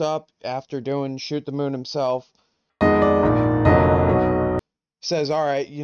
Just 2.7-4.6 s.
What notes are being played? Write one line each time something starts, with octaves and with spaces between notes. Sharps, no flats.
F2 D#3 G#3 B3 D#5
D5
A#1 G#2 D#3 A#3
F1 F2 D3 F#3 A#3 D#5
B1 B2 F#3